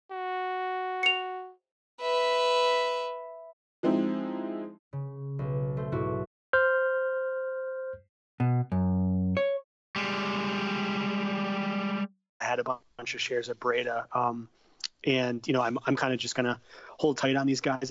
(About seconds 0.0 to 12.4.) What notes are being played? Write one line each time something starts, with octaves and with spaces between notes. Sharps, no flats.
F#4
C#7 F7
B4 E5
F3 G#3 C4 D#4 E4
C#3
B1
A3 C5
B1 G#2 E4 F#4
C5 F6 G6
B2
F#2
C#5
G3 G#3